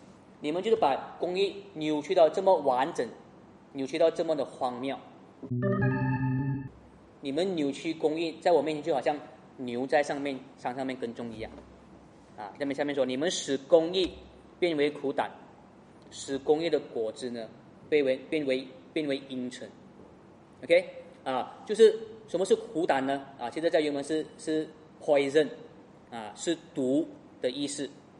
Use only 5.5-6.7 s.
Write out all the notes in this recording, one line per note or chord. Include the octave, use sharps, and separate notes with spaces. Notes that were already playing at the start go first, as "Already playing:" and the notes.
Already playing: B2
G3 D5
D#5
C3 G#5
A5
C3
C3
C#3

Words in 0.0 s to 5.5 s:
你们就是把公益扭曲到这么完整，扭曲到这么的荒谬。